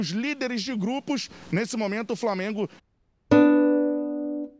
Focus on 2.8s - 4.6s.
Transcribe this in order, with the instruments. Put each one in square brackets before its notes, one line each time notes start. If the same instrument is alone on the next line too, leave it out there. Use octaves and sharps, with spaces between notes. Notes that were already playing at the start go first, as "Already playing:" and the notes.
[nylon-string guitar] B3 D4